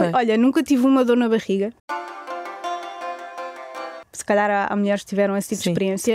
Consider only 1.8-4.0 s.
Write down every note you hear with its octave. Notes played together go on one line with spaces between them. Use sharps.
D4 F4 A4
G3
C4 F4
G3
C4 F4
G3
C4 F4
G3
C4 F4
C3
E3 G3 C4